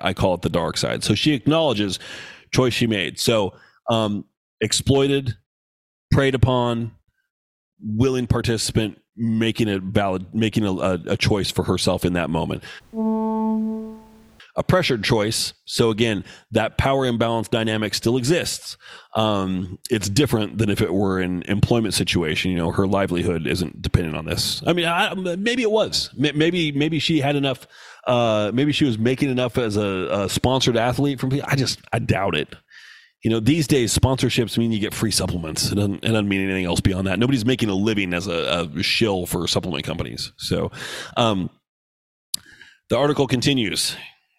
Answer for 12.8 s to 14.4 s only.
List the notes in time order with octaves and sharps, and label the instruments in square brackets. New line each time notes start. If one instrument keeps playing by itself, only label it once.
[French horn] A3